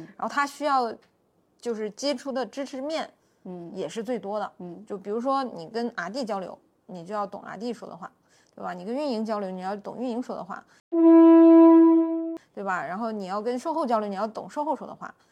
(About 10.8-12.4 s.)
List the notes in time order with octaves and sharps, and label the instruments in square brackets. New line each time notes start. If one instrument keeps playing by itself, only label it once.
[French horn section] E4